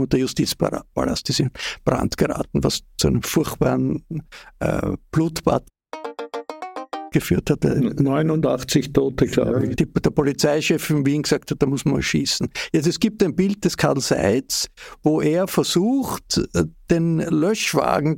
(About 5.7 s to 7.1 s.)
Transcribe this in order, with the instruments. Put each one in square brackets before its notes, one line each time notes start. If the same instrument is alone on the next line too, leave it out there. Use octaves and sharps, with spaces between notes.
[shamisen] D#4
A#3 D4
A#3 D4
A#3 D4
D#4
F#4
C4 D#4
D#4 G4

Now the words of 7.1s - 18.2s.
geführt hat. 89 Tote, glaube ich. Die, der Polizeichef in Wien gesagt hat, da muss man schießen. Jetzt, es gibt ein Bild des Karl Seitz, wo er versucht, äh, den Löschwagen